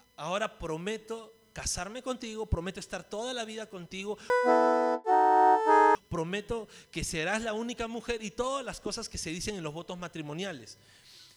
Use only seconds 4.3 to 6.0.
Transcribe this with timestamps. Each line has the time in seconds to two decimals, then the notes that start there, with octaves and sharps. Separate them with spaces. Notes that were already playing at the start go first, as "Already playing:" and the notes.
Already playing: B4
4.45 B3 E4 A4
5.06 D#4 F#4 A4
5.66 D#4 G#4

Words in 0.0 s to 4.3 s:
ahora prometo casarme contigo, prometo estar toda la vida contigo,